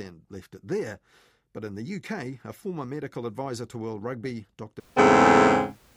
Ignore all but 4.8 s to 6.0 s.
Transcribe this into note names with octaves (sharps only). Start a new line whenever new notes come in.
E2 G#2 C#3 A3 C4